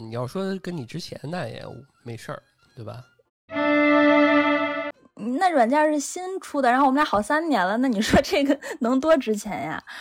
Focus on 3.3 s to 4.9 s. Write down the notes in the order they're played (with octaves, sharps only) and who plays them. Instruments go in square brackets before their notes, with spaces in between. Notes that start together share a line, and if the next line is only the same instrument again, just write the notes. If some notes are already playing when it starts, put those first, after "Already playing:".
[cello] D4 E5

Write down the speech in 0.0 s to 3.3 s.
你要说跟你之前那也没事儿，对吧？